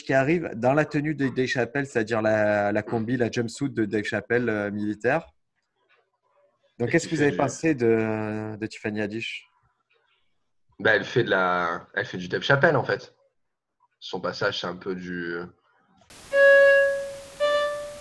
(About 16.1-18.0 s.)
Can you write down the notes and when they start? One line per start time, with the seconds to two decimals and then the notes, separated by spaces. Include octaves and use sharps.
16.33 C#5
17.40 D5